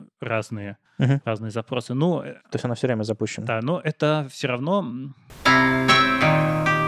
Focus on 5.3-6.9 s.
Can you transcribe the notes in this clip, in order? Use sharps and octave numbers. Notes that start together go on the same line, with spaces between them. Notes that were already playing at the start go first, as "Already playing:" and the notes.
C3 E4 F5 A#5
C4 C#5 E5 G5
A#2 D#3
G4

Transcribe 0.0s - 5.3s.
разные, uh-huh. разные запросы. Ну, То есть она все время запущена. Да, но это все равно,